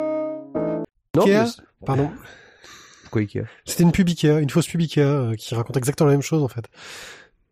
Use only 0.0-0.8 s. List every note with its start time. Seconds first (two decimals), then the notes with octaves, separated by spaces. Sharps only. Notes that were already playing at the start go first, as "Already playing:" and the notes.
Already playing: C#3 D#4
0.54 E3 A3 D4 D#4